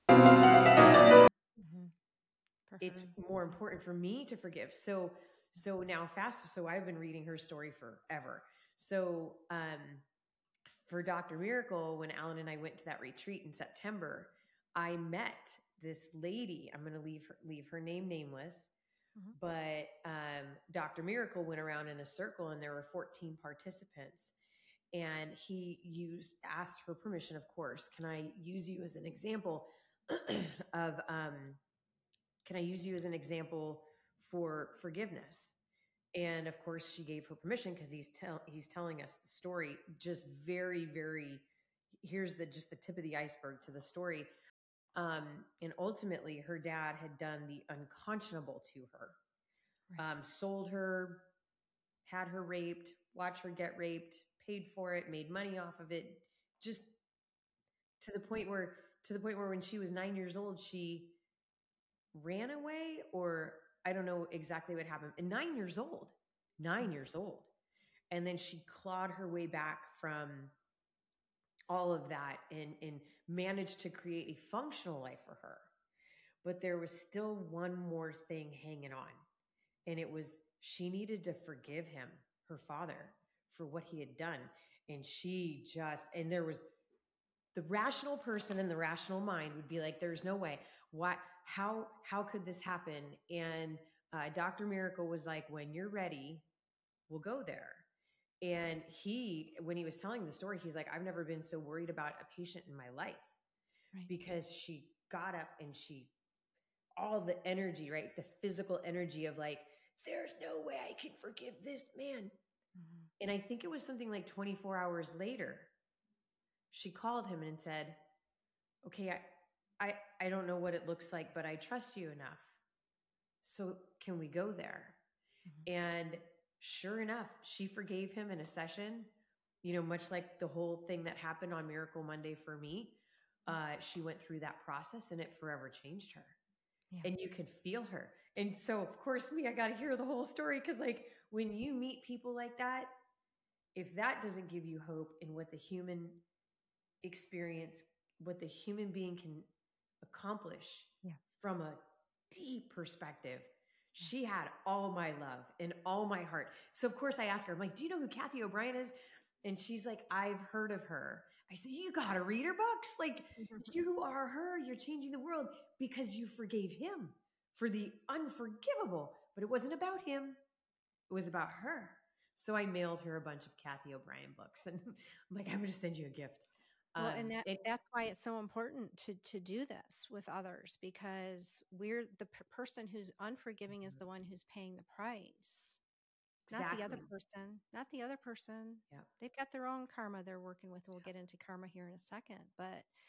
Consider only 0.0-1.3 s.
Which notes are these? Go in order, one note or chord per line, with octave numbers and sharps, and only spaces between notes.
B2 G3 C4 F5
F5
F#5
F5
E5
A#2 F#3 A#3 D#4 D#5
D5
B4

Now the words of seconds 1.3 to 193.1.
mm-hmm. it's more important for me to forgive so so now fast so i've been reading her story forever so um for dr miracle when alan and i went to that retreat in september i met this lady i'm going to leave her leave her name nameless Mm-hmm. But um, Dr. Miracle went around in a circle and there were 14 participants. And he used, asked her permission, of course, can I use you as an example of, um, can I use you as an example for forgiveness? And of course, she gave her permission because he's tell he's telling us the story. Just very, very. Here's the just the tip of the iceberg to the story. Um, and ultimately, her dad had done the unconscionable to her, right. um, sold her, had her raped, watched her get raped, paid for it, made money off of it, just to the point where to the point where when she was nine years old, she ran away, or I don't know exactly what happened. And nine years old, nine mm. years old, and then she clawed her way back from all of that and and managed to create a functional life for her but there was still one more thing hanging on and it was she needed to forgive him her father for what he had done and she just and there was the rational person in the rational mind would be like there's no way why how how could this happen and uh, dr miracle was like when you're ready we'll go there and he, when he was telling the story, he's like, I've never been so worried about a patient in my life right. because she got up and she, all the energy, right? The physical energy of like, there's no way I can forgive this man. Mm-hmm. And I think it was something like 24 hours later, she called him and said, okay, I, I, I don't know what it looks like, but I trust you enough. So can we go there? Mm-hmm. And sure enough, she forgave him in a session, you know, much like the whole thing that happened on Miracle Monday for me. Uh, she went through that process and it forever changed her. Yeah. And you could feel her. And so, of course, me, I got to hear the whole story because, like, when you meet people like that, if that doesn't give you hope in what the human experience, what the human being can accomplish yeah. from a deep perspective, she had all my love and all my heart. So of course I asked her, I'm like, do you know who Cathy O'Brien is? And she's like, I've heard of her. I said, you got to read her books. Like mm-hmm. you are her. You're changing the world because you forgave him for the unforgivable. But it wasn't about him. It was about her. So I mailed her a bunch of Cathy O'Brien books and I'm like, I'm to send you a gift. Well, um, and that, it, that's why it's so important to to do this with others because we're the p- person who's unforgiving is mm-hmm. the one who's paying the price. Exactly. Not the other person, not the other person. Yeah. They've got their own karma they're working with. We'll get into karma here in a second. But